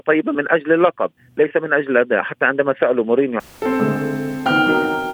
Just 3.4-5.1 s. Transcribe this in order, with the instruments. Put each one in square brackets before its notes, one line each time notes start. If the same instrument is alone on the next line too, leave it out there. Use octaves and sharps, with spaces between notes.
[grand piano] C4 A4
[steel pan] D3 G#3 A3
[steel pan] D#3 B3 C4 [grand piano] G5 F6
[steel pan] F#3 D#4 A#4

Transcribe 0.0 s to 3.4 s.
طيبة من أجل اللقب ليس من أجل الأداء. حتى عندما سألوا مورينيو